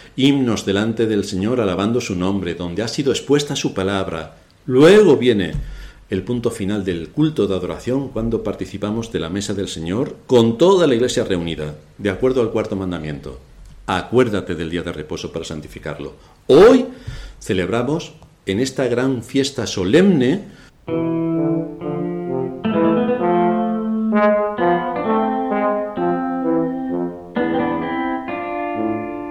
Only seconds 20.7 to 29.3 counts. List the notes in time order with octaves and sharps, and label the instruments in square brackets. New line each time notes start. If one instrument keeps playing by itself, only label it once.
[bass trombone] B2 [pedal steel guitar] E3
[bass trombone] D3
[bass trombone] D3 [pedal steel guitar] F3
[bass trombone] C3
[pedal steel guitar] A3
[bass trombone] E3 [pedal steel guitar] G#3
[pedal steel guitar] A3
B3
B3
[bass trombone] F3 [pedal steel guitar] A3
[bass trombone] G#3
[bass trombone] F3 [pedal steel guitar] B3
[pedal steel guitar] D4
[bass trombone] A3 [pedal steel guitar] C4
[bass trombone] G#3
[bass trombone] F3 [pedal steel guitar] C4
[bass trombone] E3
F2
[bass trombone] E2 [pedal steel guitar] B3 D4
[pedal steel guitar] C4
B3 D4
C4 E4
D4 F4
[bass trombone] A2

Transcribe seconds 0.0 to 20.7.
himnos delante del Señor alabando su nombre, donde ha sido expuesta su palabra. Luego viene el punto final del culto de adoración cuando participamos de la mesa del Señor con toda la iglesia reunida, de acuerdo al cuarto mandamiento. Acuérdate del día de reposo para santificarlo. Hoy celebramos en esta gran fiesta solemne